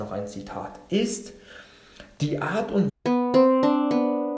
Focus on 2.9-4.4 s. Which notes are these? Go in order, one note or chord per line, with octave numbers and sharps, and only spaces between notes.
B3
C4
D4
B3